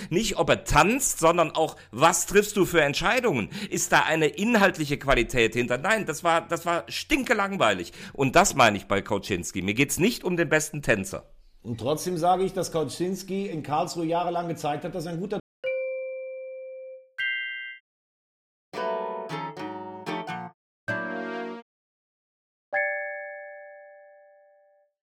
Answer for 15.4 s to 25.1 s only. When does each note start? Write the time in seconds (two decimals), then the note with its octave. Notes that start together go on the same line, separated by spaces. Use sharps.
15.64 C5 D7
17.18 G6 B6 C7 F7 G7
18.73 F#3 G3 A3 A#3 B4
19.29 D#3 F3 C#4 G#4 A4 A#5
19.57 G#2 F#3
20.06 F3 A3 D#4 G4 A4 C#5
20.27 A#2 F3 F#5
20.88 F#3 A#3 D4 E4 G6
22.73 D5 G5 G#6 A6 C7 C#7